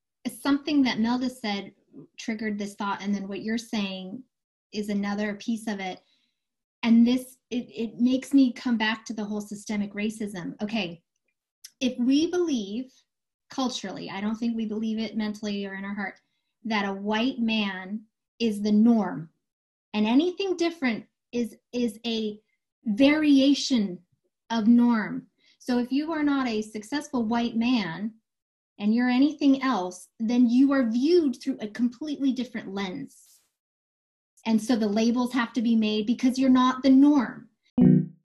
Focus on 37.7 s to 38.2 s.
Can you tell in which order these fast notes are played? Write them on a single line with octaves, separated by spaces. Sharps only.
B3 F#3 D#3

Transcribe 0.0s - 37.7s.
something that melda said triggered this thought and then what you're saying is another piece of it. And this it, it makes me come back to the whole systemic racism. Okay if we believe culturally i don't think we believe it mentally or in our heart that a white man is the norm and anything different is is a variation of norm so if you are not a successful white man and you're anything else, then you are viewed through a completely different lens. And so the labels have to be made because you're not the norm.